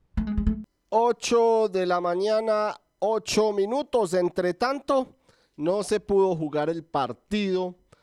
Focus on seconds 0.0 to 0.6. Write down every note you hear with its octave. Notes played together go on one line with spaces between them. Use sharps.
A3
G#3
G#3
A3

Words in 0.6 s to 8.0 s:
8 de la mañana, 8 minutos. Entre tanto, no se pudo jugar el partido